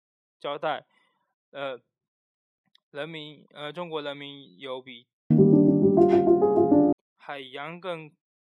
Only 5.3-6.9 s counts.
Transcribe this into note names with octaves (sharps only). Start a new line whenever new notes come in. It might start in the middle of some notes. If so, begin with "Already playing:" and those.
Already playing: D#3 A#3
G3
D4
D4
G3
F4
F4
F4
G#4
F4
D4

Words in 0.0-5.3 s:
交代，呃，人民呃中国人民有比